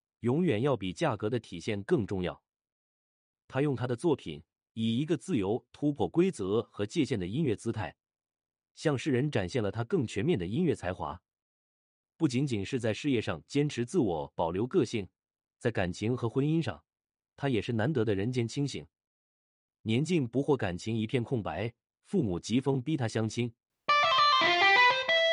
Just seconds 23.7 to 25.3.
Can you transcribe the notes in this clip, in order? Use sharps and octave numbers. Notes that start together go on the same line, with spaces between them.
D5
E5
C5
D5
C5
E4
F4
G4
B4
C5
E5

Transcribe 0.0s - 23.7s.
永远要比价格的体现更重要。他用他的作品，以一个自由、突破规则和界限的音乐姿态。向世人展现了他更全面的音乐才华，不仅仅是在事业上坚持自我、保留个性，在感情和婚姻上，他也是难得的人间清醒。年近不惑，感情一片空白，父母疾风逼他相亲，